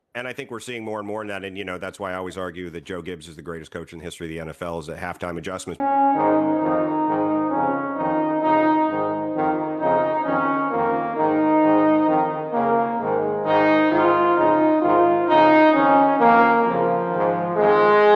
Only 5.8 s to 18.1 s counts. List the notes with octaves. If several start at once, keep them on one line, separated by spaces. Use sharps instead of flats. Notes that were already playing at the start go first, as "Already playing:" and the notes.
Already playing: C#4
G#2 D#3 D#4
F2 D#3 D#4
G#2 D#3
F2 C#3 C#4
F2 D#3 D#4
F2 C#3 D#4
G#2 D#3 D#4
F2 D#3
F2 C#3 D#4
F2 D#3 C#4
F2 D#3 A#3
G#2 D#3 D#4
G#2 D#3
F2 D#3
F2 C#3 A#3
G#2 D#3 G#3
G#2 D#3 D#4
G#2 D#3 F4
F2 C#3 D#4
G#2 D#3 F4
F2 C#3 D#4
F2 D#3 C#4
F2 D#3 A#3
F2 C#3 F3
G#2 D#3
F2 D#3 G#3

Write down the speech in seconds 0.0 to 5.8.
And I think we're seeing more and more in that. And, you know, that's why I always argue that Joe Gibbs is the greatest coach in the history of the NFL is at halftime adjustments.